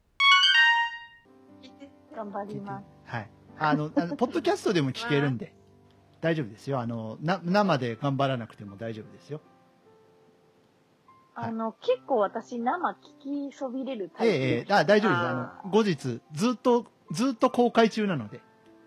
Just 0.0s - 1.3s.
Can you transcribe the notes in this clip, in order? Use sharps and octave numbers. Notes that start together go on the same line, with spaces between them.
C#6
F#6
G6
A#5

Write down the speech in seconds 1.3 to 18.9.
聞いて。頑張ります。はい。あの、あの、 ポッドキャストでも聞けるんで、大丈夫ですよ。あの、な、生で頑張らなくても大丈夫ですよ。はいあの、結構私生聞きそびれるタイプ。ええええあ、大丈夫です。ああの、後日、ずっと、ずっと公開中なので、